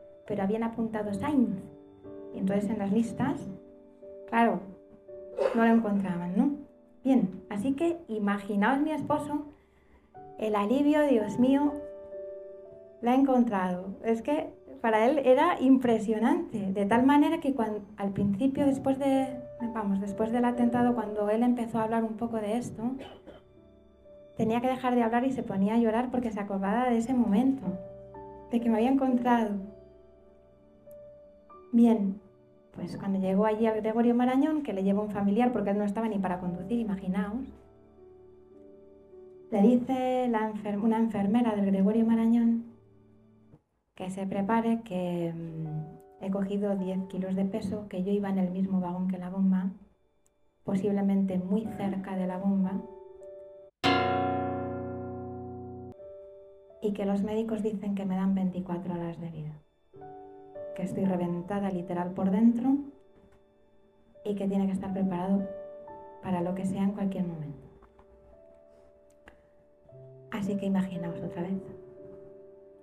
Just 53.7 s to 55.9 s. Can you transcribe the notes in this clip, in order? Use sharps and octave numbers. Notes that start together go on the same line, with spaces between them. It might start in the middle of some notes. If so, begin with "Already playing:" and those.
F#2 B2 F4 C#5 F#5 C6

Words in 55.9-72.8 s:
y que los médicos dicen que me dan 24 horas de vida, que estoy reventada literal por dentro y que tiene que estar preparado para lo que sea en cualquier momento. Así que imaginaos otra vez.